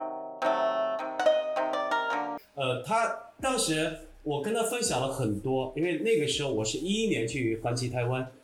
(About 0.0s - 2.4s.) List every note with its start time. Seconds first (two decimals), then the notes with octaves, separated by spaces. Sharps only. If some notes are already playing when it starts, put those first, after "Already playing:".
Already playing: C3 D#3 F#3
0.42 C3 D#3 F#3 A3
0.99 C3 D#3
1.19 F#5
1.26 D#5
1.56 C3 D#3
1.73 D5
1.91 A#4
2.10 D3 F#3 A#3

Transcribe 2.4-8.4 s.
呃，他当时我跟他分享了很多，因为那个时候我是一一年去环骑台湾，